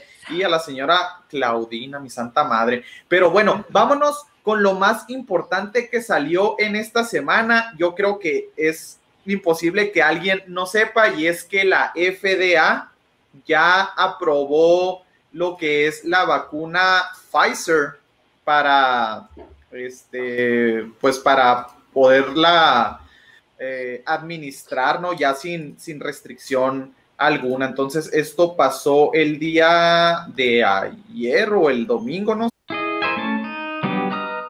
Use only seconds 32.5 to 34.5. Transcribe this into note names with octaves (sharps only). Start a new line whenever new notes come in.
E4 G#4 D#5
E4 A#4 C5 E5 G#5
A3 C#4 A5
D#4
F#3 G3 B3 D4 G4
B4 D#5 A#5 D#6 F6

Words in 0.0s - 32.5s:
y a la señora Claudina, mi santa madre. Pero bueno, vámonos con lo más importante que salió en esta semana. Yo creo que es imposible que alguien no sepa y es que la FDA ya aprobó lo que es la vacuna Pfizer para este pues para poderla eh, administrar, ¿no? Ya sin, sin restricción alguna. Entonces, esto pasó el día de ayer o el domingo, ¿no?